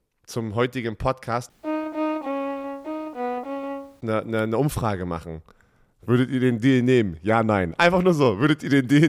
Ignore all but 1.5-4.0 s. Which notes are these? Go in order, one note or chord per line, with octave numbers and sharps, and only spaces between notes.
D#4
D#4
C#4
D#4
B3
C#4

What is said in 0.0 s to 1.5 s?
zum heutigen Podcast